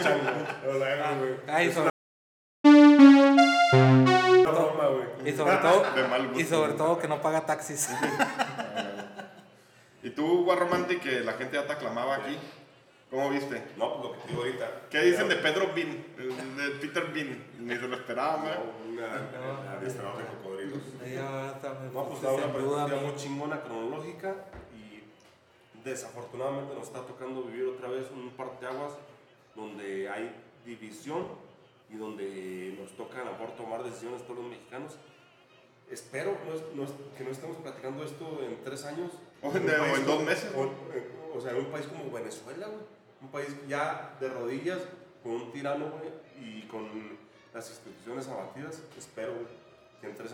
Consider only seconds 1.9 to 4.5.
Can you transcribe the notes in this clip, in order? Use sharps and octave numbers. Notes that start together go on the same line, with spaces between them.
D4
C#4
F5
C3
F#4